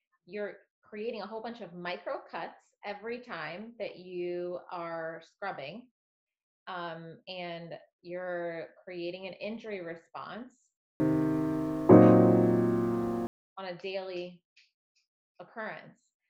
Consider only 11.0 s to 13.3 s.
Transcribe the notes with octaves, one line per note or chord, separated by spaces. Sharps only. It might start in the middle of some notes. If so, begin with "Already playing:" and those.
Already playing: C3 D#3
A#2 F#3 C4 D#4